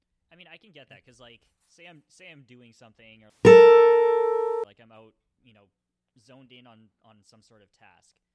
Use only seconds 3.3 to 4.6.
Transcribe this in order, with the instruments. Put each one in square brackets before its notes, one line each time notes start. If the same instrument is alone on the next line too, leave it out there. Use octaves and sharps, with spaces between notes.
[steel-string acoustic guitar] A4 A#4